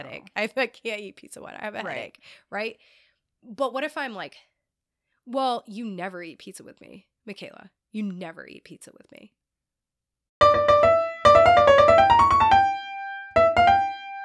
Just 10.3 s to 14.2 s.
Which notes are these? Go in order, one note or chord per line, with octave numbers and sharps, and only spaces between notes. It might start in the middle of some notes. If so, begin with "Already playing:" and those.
D5
D5
D5
E5
D5
E5
F5
D5
C#5
D5
E5
G5
A#5
C#6
C#6
A5
G5
E5
F5
G5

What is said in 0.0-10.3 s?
headache. I, I can't eat pizza when I have a Right. headache. Right. But what if I'm like, well, you never eat pizza with me, Michaela. You never eat pizza with me.